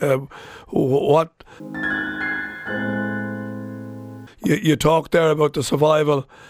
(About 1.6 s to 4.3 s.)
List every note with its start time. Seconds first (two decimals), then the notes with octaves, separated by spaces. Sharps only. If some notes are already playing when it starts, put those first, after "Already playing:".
Already playing: D#3 G#3 C4
1.74 A6
1.83 G#6
1.90 F#6 A6
2.20 G#6 C7
2.66 A2 G#3 C4 F#6 A6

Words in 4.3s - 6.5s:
you, you talked there about the survival